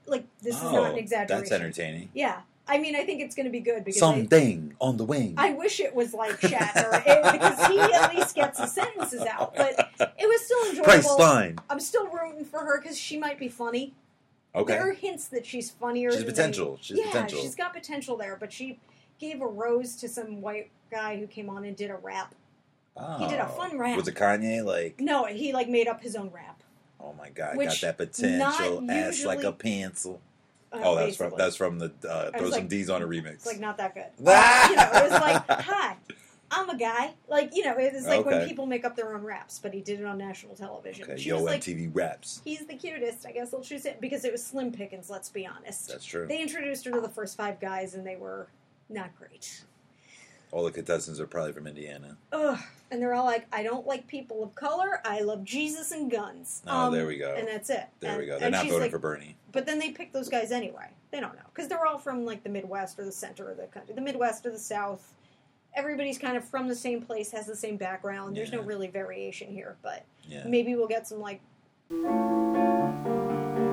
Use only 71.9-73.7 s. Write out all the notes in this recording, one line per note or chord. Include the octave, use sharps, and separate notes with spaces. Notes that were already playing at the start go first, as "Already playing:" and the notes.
Already playing: E3
A3 C#4 F4
E3
A3 C#4 F4
D3
G3 A#3
D3
G3 A#3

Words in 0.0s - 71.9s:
Like this is not an exaggeration. Oh, That's entertaining. Yeah, I mean, I think it's going to be good because I, Something on the wing. I wish it was like Shatner eh, because he at least gets his sentences out. But it was still enjoyable. Priceline. I'm still rooting for her because she might be funny. Okay. There are hints that she's funnier. She's than they- potential. She's yeah, potential. she's got potential there. But she gave a rose to some white guy who came on and did a rap. He did a Oh. fun rap. Was it Kanye? Like, No, he like made up his own rap. oh my god, Which got that potential not ass like a pencil. Uh, Oh, that's from that's from the uh, throw some like- D's on a remix. It's like not that good. Uh, you know, it was like, hi, I'm a guy. Like you know, it was like when people make up their own raps, but he did it on national television. okay, she yo was like, MTV raps. he's the cutest. I guess I'll choose it because it was Slim Pickens. Let's be honest. That's true. They introduced her to the first five guys, and they were not great. All the contestants are probably from Indiana. Ugh. And they're all like, I don't like people of color. I love Jesus and guns. Oh, there um, we go. And that's it. There and, we go. They're not voting like- for Bernie. But then they pick those guys anyway. They don't know because they're all from like the Midwest or the center of the country, the Midwest or the South. Everybody's kind of from the same place, has the same background. There's no really variation here, but Yeah. maybe we'll get some like